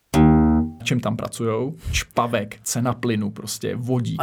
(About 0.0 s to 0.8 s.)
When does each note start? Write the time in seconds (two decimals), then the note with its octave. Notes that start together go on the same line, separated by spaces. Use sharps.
0.14 D#2